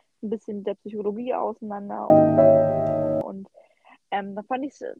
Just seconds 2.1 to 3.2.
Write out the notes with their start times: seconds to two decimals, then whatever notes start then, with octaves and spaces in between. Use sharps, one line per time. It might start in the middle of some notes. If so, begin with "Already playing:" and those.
Already playing: G#2 D#3 A#3 C#4 D#5 E5 G5
2.38 C#5 E5